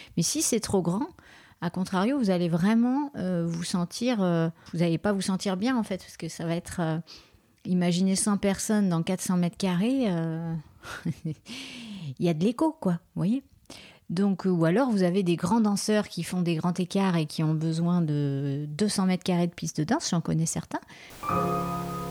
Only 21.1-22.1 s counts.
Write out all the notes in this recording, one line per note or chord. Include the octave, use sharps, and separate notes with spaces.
D6
C#2 C#3 F3 D#6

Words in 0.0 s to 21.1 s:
Mais si c'est trop grand, à contrario, vous allez vraiment euh, vous sentir, vous n'allez pas vous sentir bien en fait, parce que ça va être, imaginez 100 personnes dans 400 mètres carrés, il y a de l'écho, quoi, vous voyez donc, ou alors vous avez des grands danseurs qui font des grands écarts et qui ont besoin de 200 mètres carrés de piste de danse, j'en connais certains.